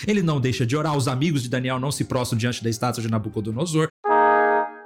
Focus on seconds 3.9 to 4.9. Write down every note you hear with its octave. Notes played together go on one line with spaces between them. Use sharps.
A#3 D#4 G#4